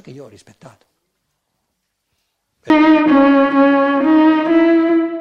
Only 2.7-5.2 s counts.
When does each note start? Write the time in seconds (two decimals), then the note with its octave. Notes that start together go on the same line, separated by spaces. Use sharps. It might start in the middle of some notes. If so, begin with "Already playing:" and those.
Already playing: D#4
3.09 C#4
3.55 C#4
4.03 D#4
4.50 E4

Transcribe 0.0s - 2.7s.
che io ho rispettato. E